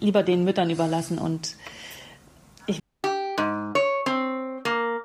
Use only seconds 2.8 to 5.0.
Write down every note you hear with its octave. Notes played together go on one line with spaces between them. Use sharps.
G4
G#2
C#5
C4
A#3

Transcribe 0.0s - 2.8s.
lieber den Müttern überlassen. Und ich